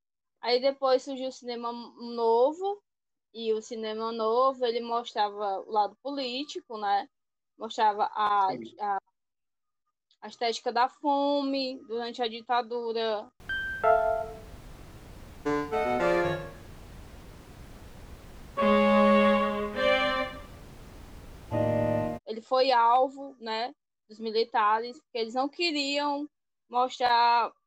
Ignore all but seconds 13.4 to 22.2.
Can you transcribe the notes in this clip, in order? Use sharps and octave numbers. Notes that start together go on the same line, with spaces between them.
G6
A4 E5 F5
D3
A3 A4 D#5 F#5
B2
F3 F4 G#4 D5
F#2 D#3 C#5
G#3 C#5
C4 D5
D#2 A2 D4 F4 D5 D#5